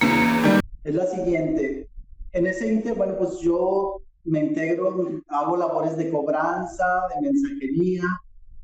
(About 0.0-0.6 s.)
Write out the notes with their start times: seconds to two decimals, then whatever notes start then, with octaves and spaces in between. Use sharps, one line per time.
0.01 E2 C#3 E3 A#3
0.44 D#3 G3